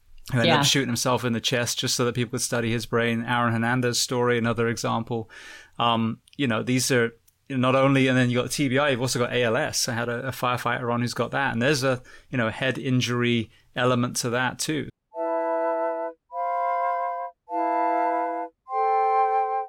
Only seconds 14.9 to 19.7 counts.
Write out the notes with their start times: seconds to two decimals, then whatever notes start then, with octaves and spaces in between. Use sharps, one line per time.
15.13 E4 B4 E5 A5
16.32 C5 F5 B5
17.49 E4 B4 F5 A5
18.67 A4 C5 G5 C6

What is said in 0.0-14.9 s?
who ended yeah. up shooting himself in the chest just so that people could study his brain. Aaron Hernandez story, another example. Um, you know, these are, not only, and then you got TBI, you've also got ALS. I had a, a, firefighter on who's got that, and there's a you know head injury element to that too.